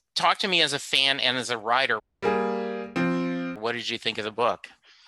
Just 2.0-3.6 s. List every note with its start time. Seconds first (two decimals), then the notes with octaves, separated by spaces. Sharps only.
2.22 G3 A#3 G#4
2.96 F3 C4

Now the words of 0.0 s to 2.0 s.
talk to me as a fan and as a writer.